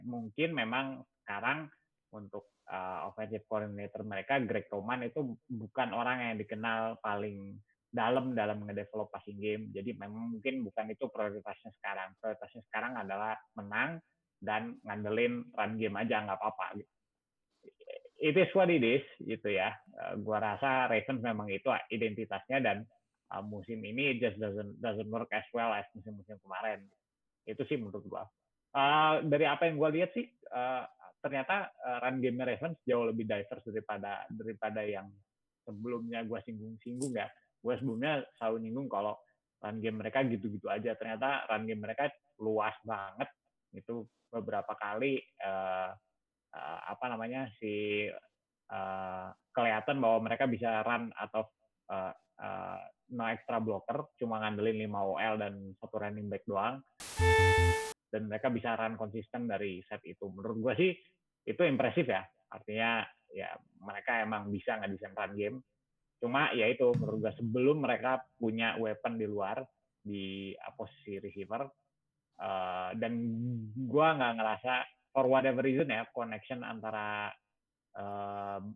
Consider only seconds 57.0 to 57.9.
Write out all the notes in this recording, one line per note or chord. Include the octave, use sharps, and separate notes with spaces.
F2 A4
F#2
F2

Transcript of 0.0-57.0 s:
Mungkin memang sekarang untuk eh, offensive coordinator mereka Greg Roman itu bukan orang yang dikenal paling dalam dalam ngedevelop passing game jadi memang mungkin bukan itu prioritasnya sekarang prioritasnya sekarang adalah menang dan ngandelin run game aja nggak apa-apa it is what it is gitu ya. Eh, gua rasa Ravens memang itu identitasnya dan uh, musim ini just doesn't doesn't work as well as musim-musim kemarin. Itu sih menurut gua. Uh, dari apa yang gua lihat sih uh, ternyata uh, run game Ravens jauh lebih diverse daripada daripada yang sebelumnya gua singgung-singgung ya. Gua sebelumnya selalu nyinggung kalau run game mereka gitu-gitu aja. Ternyata run game mereka luas banget. Itu beberapa kali uh, uh, apa namanya si uh, kelihatan bahwa mereka bisa run atau uh, uh, no extra blocker cuma ngandelin 5 OL dan satu running back doang